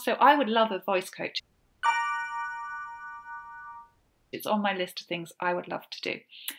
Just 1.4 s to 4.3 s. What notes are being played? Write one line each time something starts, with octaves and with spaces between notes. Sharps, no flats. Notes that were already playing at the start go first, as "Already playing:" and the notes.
A#5 D6 F#6